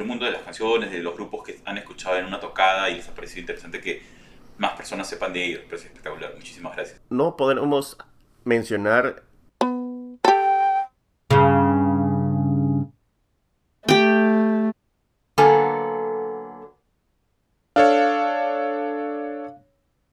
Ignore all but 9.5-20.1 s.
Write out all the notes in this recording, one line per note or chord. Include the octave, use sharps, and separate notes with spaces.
B3
G4 A4 G5
G2 C#3
A3 G4 G5
D3 F#3 A#3 B3 A4 G#5
D4 A4 C#5 F5